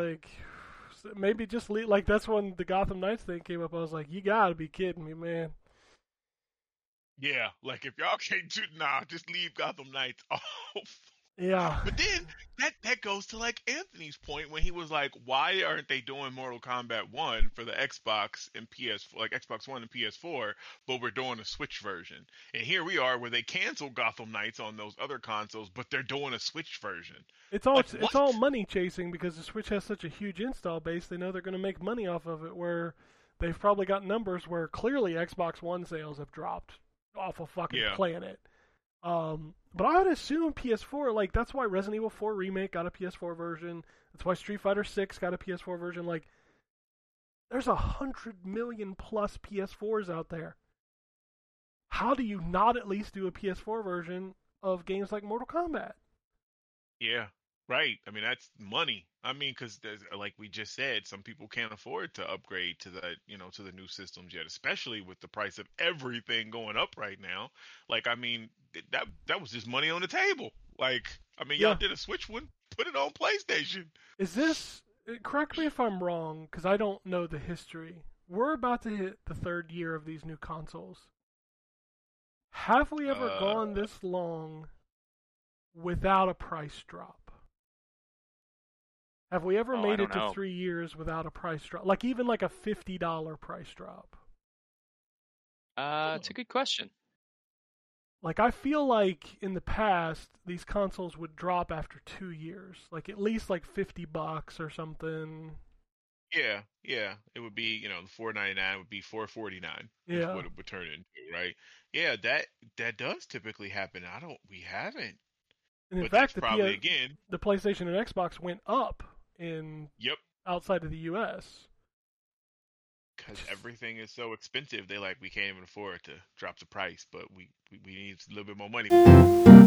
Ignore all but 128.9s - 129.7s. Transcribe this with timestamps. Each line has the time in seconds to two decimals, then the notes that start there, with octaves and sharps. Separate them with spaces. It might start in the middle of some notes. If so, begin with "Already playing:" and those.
Already playing: F4
129.05 F2 C3 E3
129.46 C3 G3 A#3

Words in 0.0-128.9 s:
like maybe just leave, like that's when the Gotham Knights thing came up. I was like, you gotta be kidding me, man. Yeah, like if y'all can't do nah, just leave Gotham Knights off. Yeah, But then that that goes to like Anthony's point when he was like, why aren't they doing Mortal Kombat One for the Xbox and PS like Xbox One and PS4, but we're doing a Switch version? And here we are where they canceled Gotham Knights on those other consoles, but they're doing a Switch version. it's all Like, it's all money chasing because the Switch has such a huge install base. They know they're going to make money off of it. Where they've probably got numbers where clearly Xbox One sales have dropped off a fucking Yeah. planet. Um, but I would assume PS4, like that's why Resident Evil 4 remake got a PS4 version. That's why Street Fighter 6 got a PS4 version. Like, there's a hundred million plus PS4s out there. How do you not at least do a PS4 version of games like Mortal Kombat? Yeah, right. I mean that's money. I mean, because like we just said, some people can't afford to upgrade to the you know to the new systems yet, especially with the price of everything going up right now. Like, I mean, that that was just money on the table. Like, I mean, Yeah. y'all did a Switch one, put it on PlayStation. Is this? uh, Correct me if I'm wrong, because I don't know the history. We're about to hit the third year of these new consoles. Have we ever Uh, gone this long without a price drop? Have we ever Oh, made it to know. three years without a price drop? Like even like a fifty dollar price drop. Uh, it's a good question. Like I feel like in the past these consoles would drop after two years, like at least like fifty bucks or something. Yeah, yeah. It would be, you know, the four ninety nine would be four forty nine. Yeah. what it would turn into, right? Yeah, that that does typically happen. I don't. We haven't. And in but fact, that's the, probably P- again. the PlayStation and Xbox went up in Yep. outside of the U.S. Because everything is so expensive, they like we can't even afford to drop the price. But we, we we need a little bit more money.